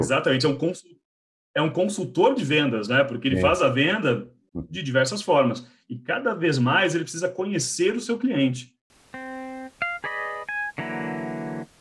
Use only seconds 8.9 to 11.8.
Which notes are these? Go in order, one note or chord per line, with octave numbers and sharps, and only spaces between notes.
C4
F5
G#4 B4 D5 D#5 B5
G#5
D3 E3 F#3 A#3 E4